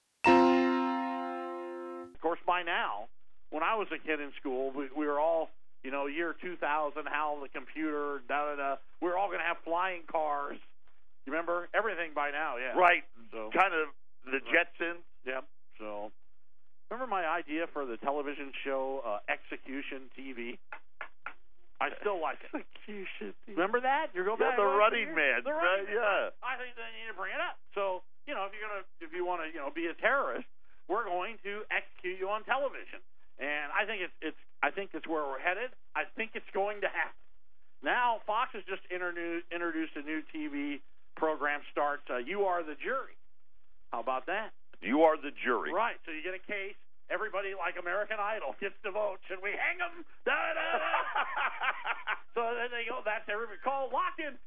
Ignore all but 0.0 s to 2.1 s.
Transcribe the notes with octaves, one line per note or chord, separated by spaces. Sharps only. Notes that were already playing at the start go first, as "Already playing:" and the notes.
C4 F4 A#5 E7